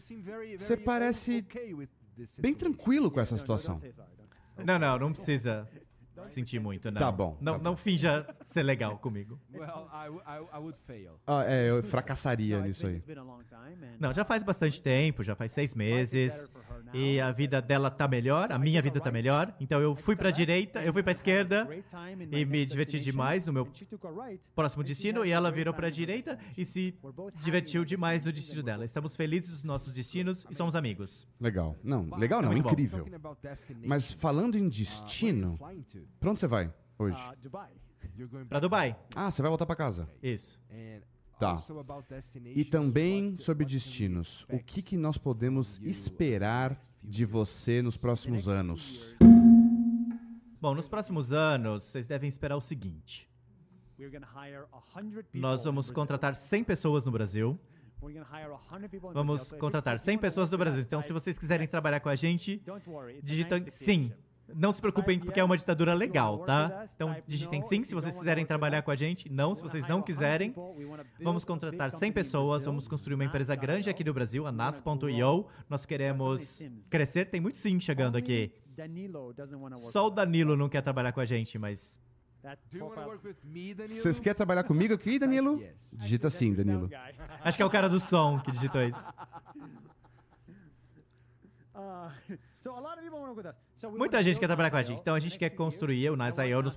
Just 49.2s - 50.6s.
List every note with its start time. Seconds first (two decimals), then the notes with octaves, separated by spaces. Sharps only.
49.21 A#3 B3